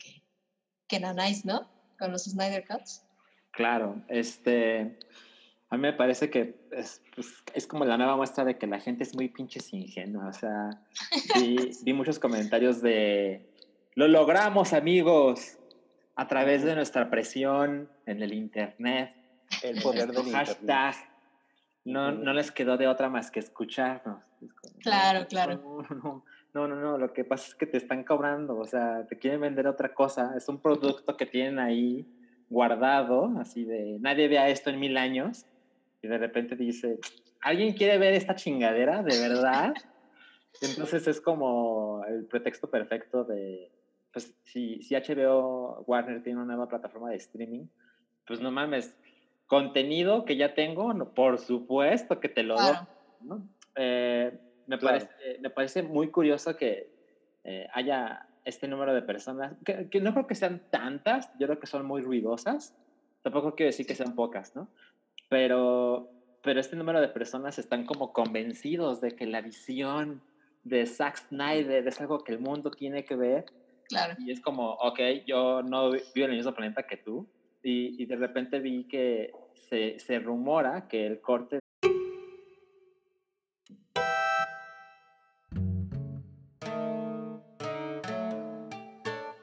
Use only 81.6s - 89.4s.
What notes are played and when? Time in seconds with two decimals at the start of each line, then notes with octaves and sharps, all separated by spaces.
81.83 F#4 G4
83.96 B4 E5 G5 E6
85.52 F#2 E3
85.92 C#3 A3
86.62 D#3 A3
87.60 D3 D#4
88.04 F#3 A3
88.31 D#2
88.71 G4
89.05 D4 A4 C#5